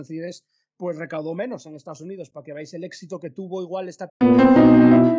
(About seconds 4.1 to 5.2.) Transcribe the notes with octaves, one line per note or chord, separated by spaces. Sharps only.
A#2 B3
C4
B2 D#4
E4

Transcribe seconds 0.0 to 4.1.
cines, pues recaudó menos en Estados Unidos, para que veáis el éxito que tuvo igual esta